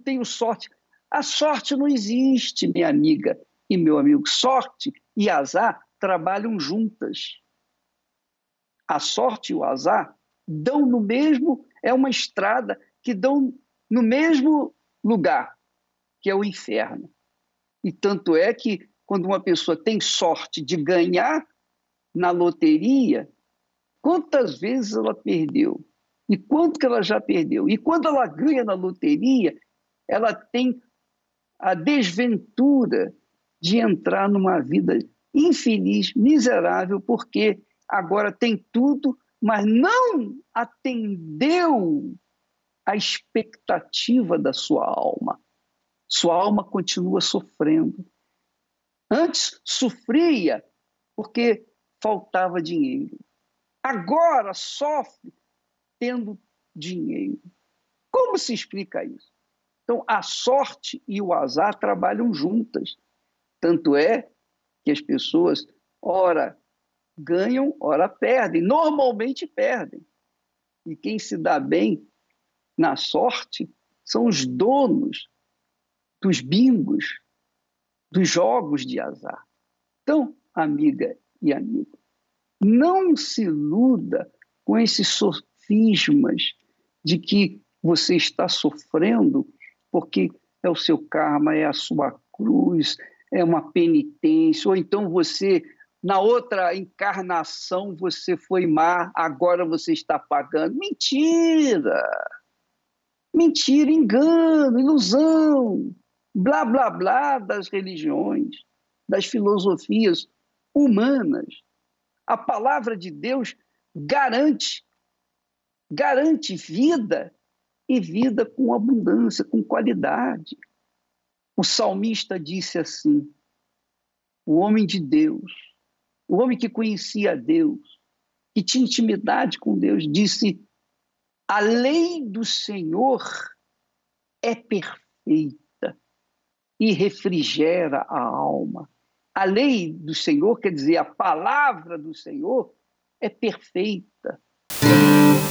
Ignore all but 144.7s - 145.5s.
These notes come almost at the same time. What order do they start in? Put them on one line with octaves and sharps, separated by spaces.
D3 G3 C4